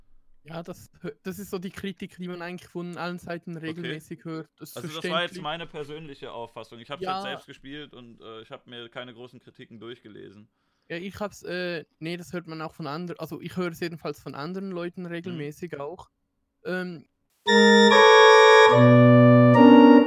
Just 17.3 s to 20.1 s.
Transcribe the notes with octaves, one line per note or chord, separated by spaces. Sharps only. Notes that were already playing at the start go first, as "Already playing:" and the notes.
G#3 A#4 A6 A#6
A4 B4 C#5 D6 G#6 A#6
B2 B3 D5
B3 C#4 D4 A#4 A#5